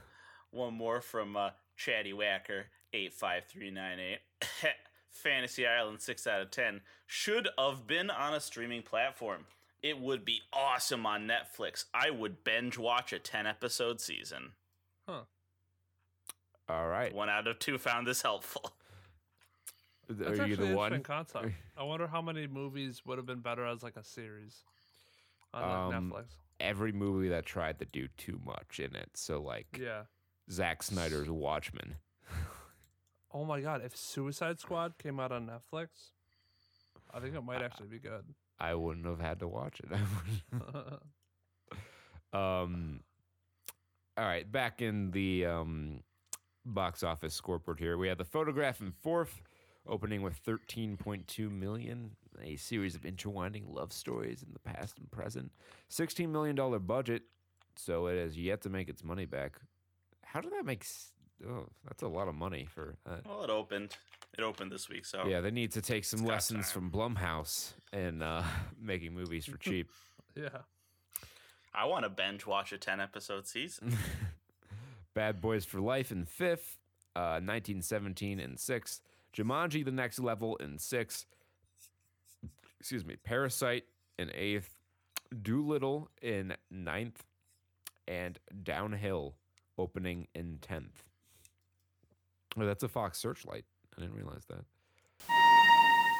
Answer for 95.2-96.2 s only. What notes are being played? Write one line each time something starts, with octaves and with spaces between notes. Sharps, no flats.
A#5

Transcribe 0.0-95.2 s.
one more from uh, Chatty Whacker eight five three nine eight. Fantasy Island six out of ten should have been on a streaming platform. It would be awesome on Netflix. I would binge watch a ten episode season. Huh. All right. One out of two found this helpful. Are you the one? concept. I wonder how many movies would have been better as like a series on Um, Netflix. Every movie that tried to do too much in it. So, like Yeah. Zack Snyder's Watchmen. Oh my god, if Suicide Squad came out on Netflix, I think it might actually be good. I wouldn't have had to watch it. I Um, all right, back in the um, box office scoreboard here, we have the photograph in fourth, opening with 13.2 million. A series of intertwining love stories in the past and present. 16 million dollar budget, so it has yet to make its money back. How did that make? s- Oh, that's a lot of money for. Uh, Well, it opened. It opened this week, so yeah, they need to take some lessons time. from Blumhouse and uh, making movies for cheap. yeah. I want to binge watch a ten episode season. Bad Boys for Life in fifth, uh, 1917 in sixth, Jumanji: The Next Level in sixth, excuse me, Parasite in eighth, Dolittle in ninth, and Downhill opening in tenth. Oh, that's a Fox Searchlight. I didn't realize that.